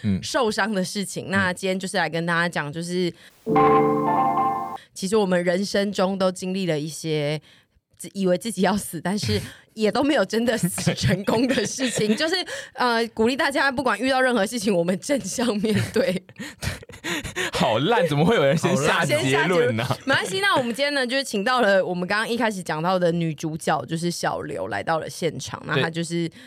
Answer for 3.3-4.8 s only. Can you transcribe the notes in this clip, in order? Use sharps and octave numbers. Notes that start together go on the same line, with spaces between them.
D3 F3 A3
G5 C6
G5 C6
F5 A5
G5 C6
G5 C6